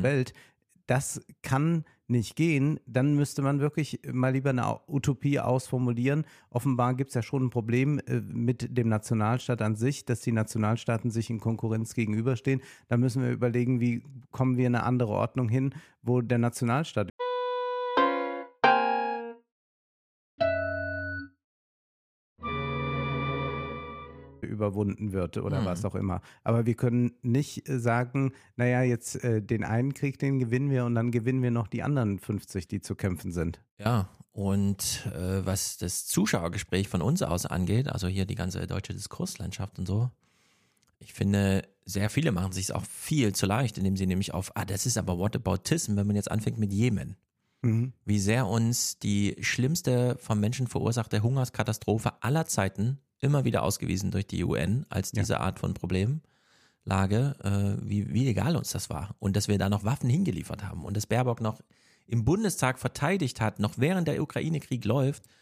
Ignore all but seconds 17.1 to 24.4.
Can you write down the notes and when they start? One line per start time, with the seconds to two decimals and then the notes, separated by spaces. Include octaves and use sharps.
17.20 B4
17.97 C#4 F4 C5
18.64 A#3 C4 G4 G#5
20.41 F#2 D#5 E5 F#6
22.43 D#2 C#3 B4 D6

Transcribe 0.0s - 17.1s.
Welt. Das kann nicht gehen, dann müsste man wirklich mal lieber eine Utopie ausformulieren. Offenbar gibt es ja schon ein Problem äh, mit dem Nationalstaat an sich, dass die Nationalstaaten sich in Konkurrenz gegenüberstehen. Da müssen wir überlegen, wie kommen wir in eine andere Ordnung hin, wo der Nationalstaat